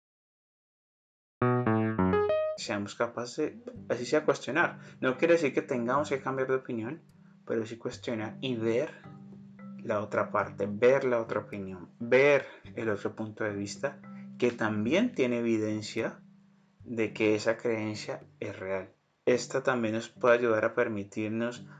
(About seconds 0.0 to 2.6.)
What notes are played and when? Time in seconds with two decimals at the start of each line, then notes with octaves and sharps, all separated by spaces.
1.42 B2
1.66 A2
1.98 F#2
2.13 G#4
2.29 D#5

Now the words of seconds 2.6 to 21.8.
seamos capaces así sea, cuestionar. No quiere decir que tengamos que cambiar de opinión, pero sí cuestionar y ver la otra parte, ver la otra opinión, ver el otro punto de vista que también tiene evidencia de que esa creencia es real. Esta también nos puede ayudar a permitirnos